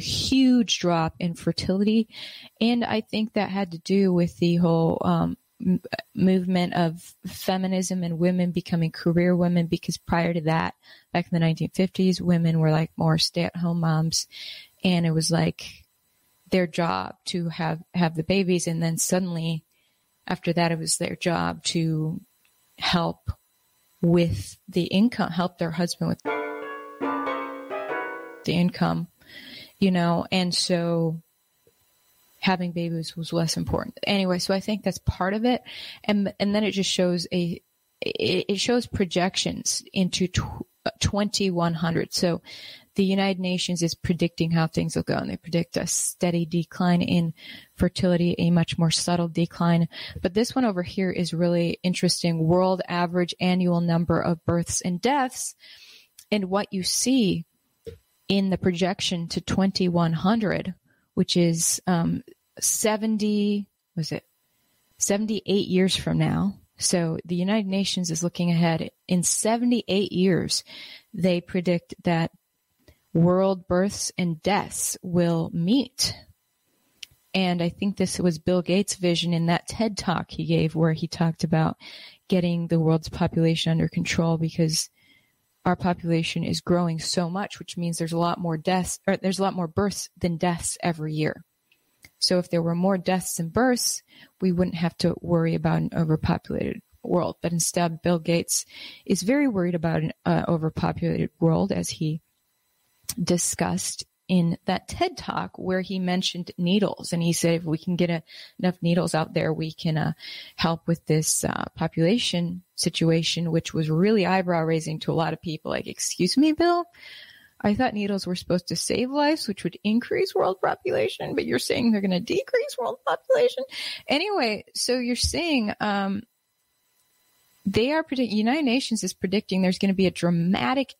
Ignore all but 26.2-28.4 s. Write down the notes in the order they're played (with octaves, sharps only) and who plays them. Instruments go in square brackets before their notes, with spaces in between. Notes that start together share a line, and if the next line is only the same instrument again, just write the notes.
[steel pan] D4 A4 B4 F5 C#6 D6
C#5
C#4 F4 A#4 B4 D5 A5
G#4 C5 E5 A#5 C#6
G4 D#5 E5 G#5
E4 A#4 B4 C#5 F#5